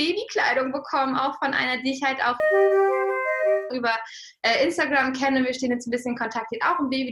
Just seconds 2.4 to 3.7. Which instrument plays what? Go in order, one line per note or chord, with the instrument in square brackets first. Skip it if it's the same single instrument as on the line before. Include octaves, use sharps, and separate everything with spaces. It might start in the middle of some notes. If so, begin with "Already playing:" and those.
Already playing: [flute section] D#5
G4
G4
C5
C5
D#5
G4